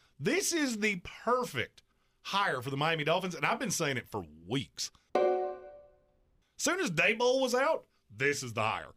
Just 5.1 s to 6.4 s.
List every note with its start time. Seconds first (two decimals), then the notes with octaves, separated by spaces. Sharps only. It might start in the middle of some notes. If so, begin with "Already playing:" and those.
5.15 F#4 C5 D5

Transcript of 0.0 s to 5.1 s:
This is the perfect hire for the Miami Dolphins, and I've been saying it for weeks.